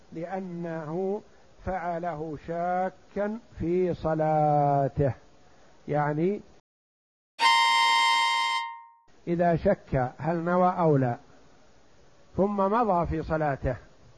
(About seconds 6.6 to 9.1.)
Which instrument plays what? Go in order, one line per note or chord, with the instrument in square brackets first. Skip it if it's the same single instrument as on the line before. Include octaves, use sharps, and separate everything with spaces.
[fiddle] A#5 C6